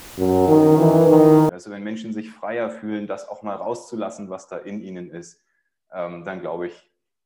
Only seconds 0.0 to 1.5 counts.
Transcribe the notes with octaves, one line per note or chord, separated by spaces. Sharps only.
F#2
D#3
E3
D#3